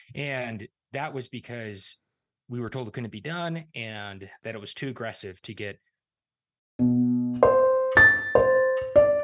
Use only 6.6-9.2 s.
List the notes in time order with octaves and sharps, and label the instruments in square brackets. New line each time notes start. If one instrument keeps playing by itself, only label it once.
[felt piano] B2
C5
A6
C5
D5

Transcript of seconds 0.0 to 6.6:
And that was because we were told it couldn't be done and that it was too aggressive to get